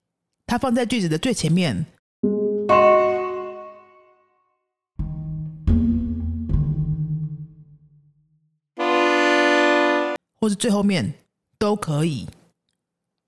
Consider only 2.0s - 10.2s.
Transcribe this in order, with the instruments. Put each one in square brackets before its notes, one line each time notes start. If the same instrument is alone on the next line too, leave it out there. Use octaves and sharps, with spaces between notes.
[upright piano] G#3
[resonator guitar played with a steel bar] F#4 [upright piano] D#5 C6 E7
[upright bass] D#3
E2 A#3
D3 D#3
[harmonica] B3 D4 F4